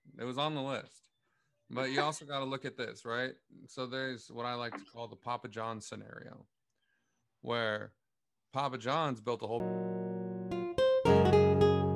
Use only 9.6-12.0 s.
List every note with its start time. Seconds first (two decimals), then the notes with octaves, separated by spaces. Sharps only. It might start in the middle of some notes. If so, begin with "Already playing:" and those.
Already playing: A#2 F#3 A#3 D#4
10.51 F4
10.78 C5
11.05 F#2 C#3 G#3 A#4
11.25 F#4
11.33 G#4
11.61 G#4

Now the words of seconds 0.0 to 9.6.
It was on the list. But you also got to look at this, right? So there's what I like to call the Papa John's scenario, where Papa John's built a whole